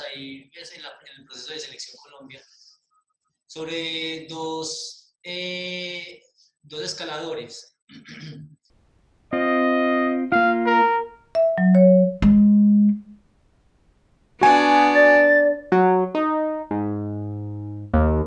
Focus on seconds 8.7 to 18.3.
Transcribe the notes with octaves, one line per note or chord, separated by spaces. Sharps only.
C4 F4 D#5
A#3 F4 F5
A#4
E5
F#3
C#5
G#3
B3 D4 F#4 G#5
D5 A6
F#3
D#4
G#2
D#2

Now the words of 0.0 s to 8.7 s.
ahí pues, en, el proceso de selección Colombia sobre dos, eh, dos escaladores.